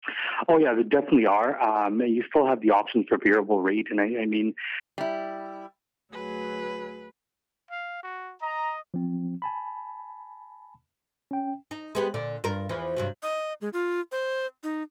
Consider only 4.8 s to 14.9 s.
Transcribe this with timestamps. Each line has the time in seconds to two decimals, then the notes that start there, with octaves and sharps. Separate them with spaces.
4.98 G3 E4
6.12 D2 F#3 G#4 B4
7.71 F5
8.03 F#4
8.42 D#5 A#5
8.94 F3 C4
9.42 G#5 A5 B5
11.31 C#4 G5
11.71 D#4
11.95 G#3 B3 G4
12.14 A#2 D3 D5
12.44 G2 F4 A#4
12.69 E2 E3 F3
12.97 G2 C3 F#3
13.22 D#5
13.61 G#3
13.73 F4
14.12 C5
14.63 D#4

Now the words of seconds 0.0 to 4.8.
Oh yeah, there definitely are. Um, you still have the option for variable rate, and I, I, mean,